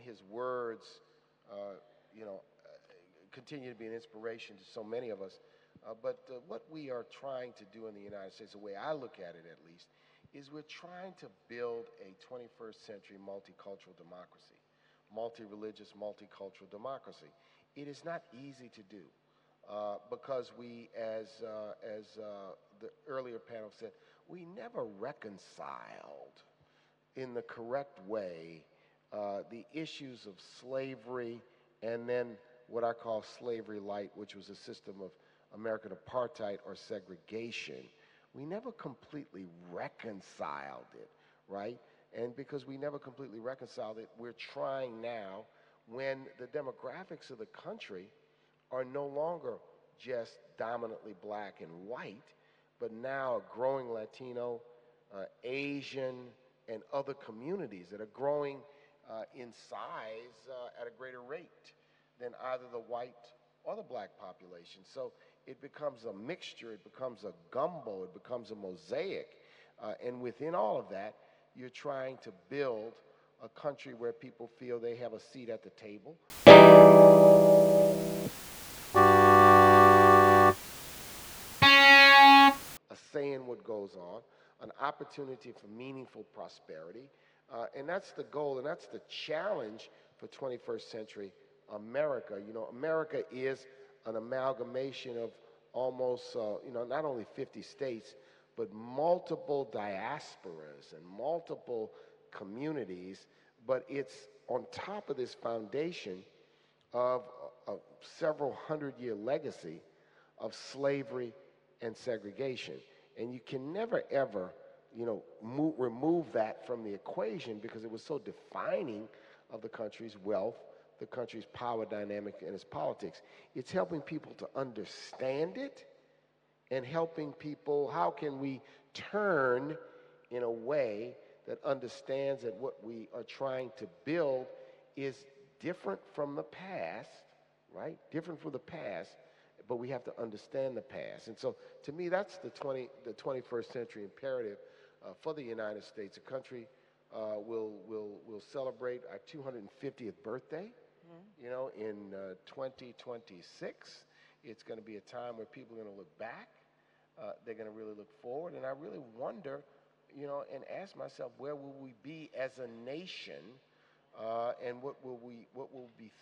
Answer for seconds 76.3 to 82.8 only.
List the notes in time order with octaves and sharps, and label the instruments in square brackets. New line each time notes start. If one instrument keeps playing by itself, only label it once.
[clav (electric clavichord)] E3 G3 D#4 [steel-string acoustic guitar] G#4 D5
[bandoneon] G2 F#4 G4 D5
[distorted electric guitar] C#4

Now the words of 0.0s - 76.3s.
his words, uh, you know, uh, continue to be an inspiration to so many of us. Uh, but uh, what we are trying to do in the United States, the way I look at it at least, is we're trying to build a 21st century multicultural democracy multi-religious, multicultural democracy. It is not easy to do uh, because we, as, uh, as uh, the earlier panel said, we never reconciled in the correct way uh, the issues of slavery and then what I call slavery light, which was a system of American apartheid or segregation. We never completely reconciled it, right? And because we never completely reconciled it, we're trying now when the demographics of the country are no longer just dominantly black and white, but now growing Latino, uh, Asian, and other communities that are growing uh, in size uh, at a greater rate than either the white or the black population. So it becomes a mixture, it becomes a gumbo, it becomes a mosaic. Uh, and within all of that, you're trying to build a country where people feel they have a seat at the table,